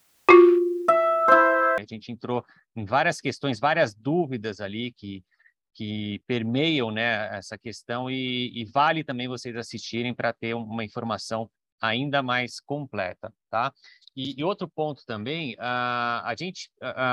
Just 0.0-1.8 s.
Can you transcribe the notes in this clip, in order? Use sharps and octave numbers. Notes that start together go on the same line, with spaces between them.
F4 F#4
E5
E4 C5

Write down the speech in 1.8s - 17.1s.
A gente entrou em várias questões, várias dúvidas ali que, que permeiam né, essa questão e, e vale também vocês assistirem para ter uma informação ainda mais completa, tá? E, e, outro ponto também, uh, a gente